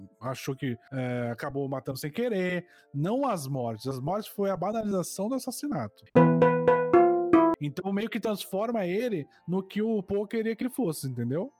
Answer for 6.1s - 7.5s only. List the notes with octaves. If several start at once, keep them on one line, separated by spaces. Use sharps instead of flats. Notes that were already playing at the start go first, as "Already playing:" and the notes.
E3 B3 B4
B4
B4
F4
E4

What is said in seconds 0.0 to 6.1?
achou que é, acabou matando sem querer, não as mortes. As mortes foi a banalização do assassinato.